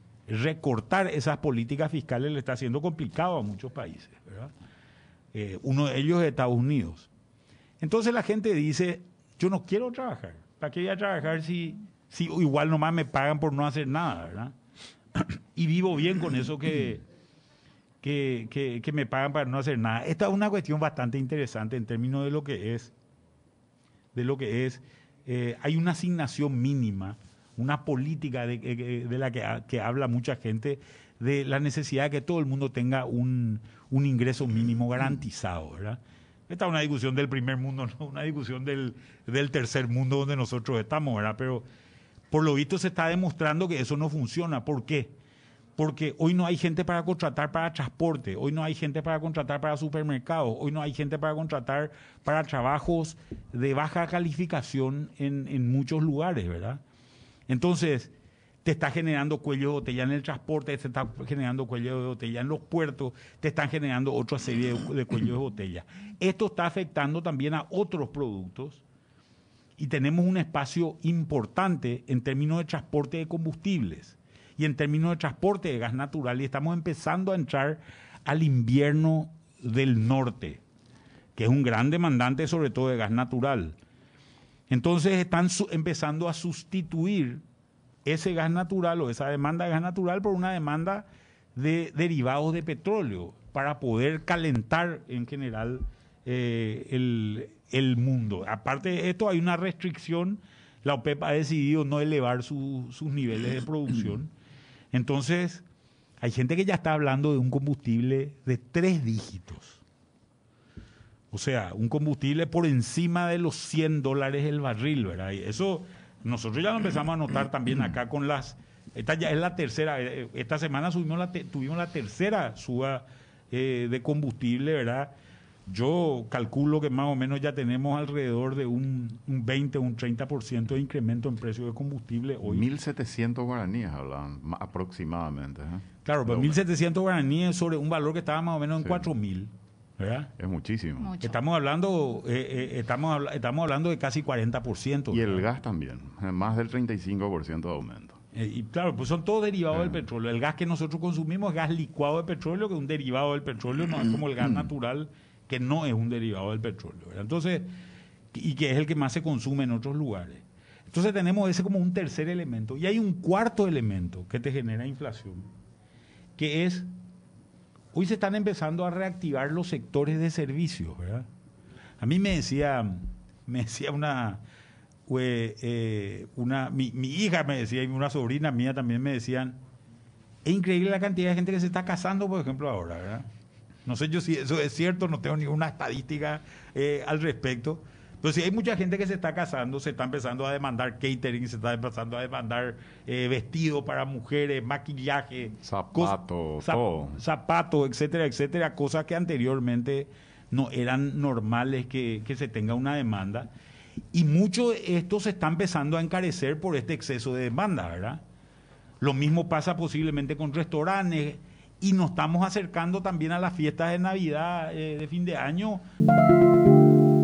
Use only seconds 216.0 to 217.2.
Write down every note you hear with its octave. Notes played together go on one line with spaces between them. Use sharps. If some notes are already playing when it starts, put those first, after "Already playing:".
Already playing: D3 F3 A3
F5
E5
F4
F4
F4
D3 A3 G4